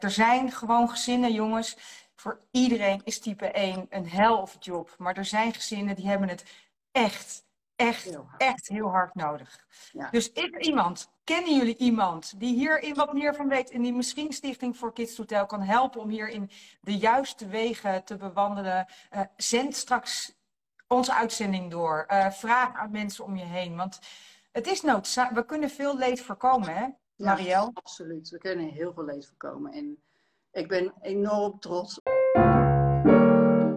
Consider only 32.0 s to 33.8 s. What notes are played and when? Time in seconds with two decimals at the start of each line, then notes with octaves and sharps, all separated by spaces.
32.07 C5
32.35 C#2 A2 F4
32.54 C#2
33.04 D#3 G3 A#3 A4 C#5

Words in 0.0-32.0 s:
Er zijn gewoon gezinnen, jongens. Voor iedereen is type 1 een hell of job. Maar er zijn gezinnen die hebben het echt, echt, heel echt heel hard nodig. Ja. Dus ik iemand, kennen jullie iemand die hierin wat meer van weet en die misschien Stichting voor Kids Hotel kan helpen om hierin de juiste wegen te bewandelen? Uh, zend straks onze uitzending door. Uh, vraag aan mensen om je heen. Want het is noodzakelijk. We kunnen veel leed voorkomen, hè, Marielle? absoluut. We kunnen heel veel leed voorkomen. En ik ben enorm trots.